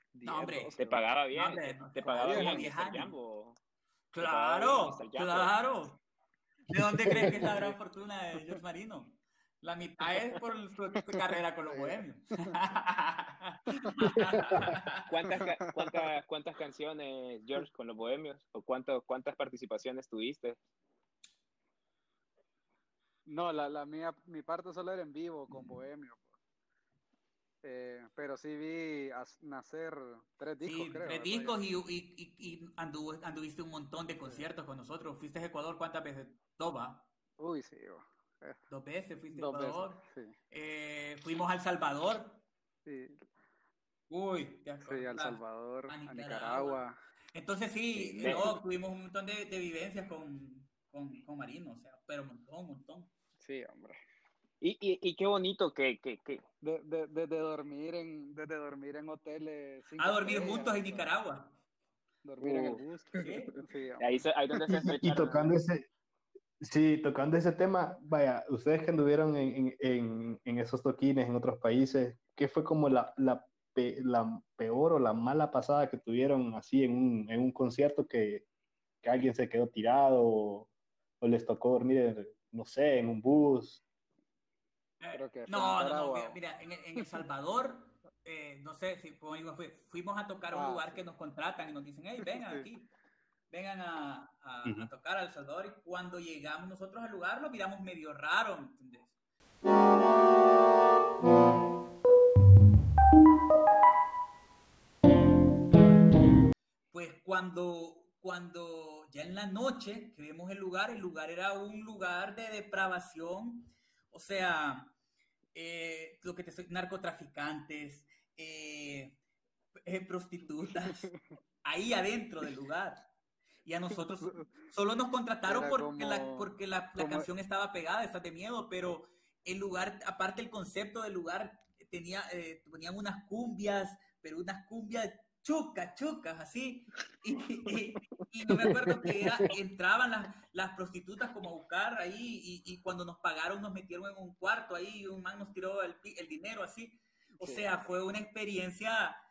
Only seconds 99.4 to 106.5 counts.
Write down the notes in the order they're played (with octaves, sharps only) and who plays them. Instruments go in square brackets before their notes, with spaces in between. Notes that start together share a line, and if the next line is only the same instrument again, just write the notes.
[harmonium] G#3 A#3 C#4 F#4 G4 D5
A3 A#3 F#4 G4 D5
A#2 F3 B3
[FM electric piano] B4
G2
G#2
D2
G5
D#4
B5
D#5
G#5
B5
[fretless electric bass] F1 F3 D4
E3 G#3
D#1 C2 C3 D#3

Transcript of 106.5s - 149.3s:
Pues cuando, cuando ya en la noche que vimos el lugar, el lugar era un lugar de depravación, o sea, eh, lo que te soy, narcotraficantes, eh, eh, prostitutas, ahí adentro del lugar. Y a nosotros solo nos contrataron Era porque, la, porque la, canción estaba pegada, estás de miedo, pero el lugar, aparte el concepto del lugar, tenía, eh, ponían unas cumbias, pero unas cumbias chucas, chucas, así. Y, y- y yo me acuerdo que era- entraban las, las prostitutas como a buscar ahí y, y cuando nos pagaron nos metieron en un cuarto ahí y un man nos tiró el, dinero así. O Sí. sea, fue una experiencia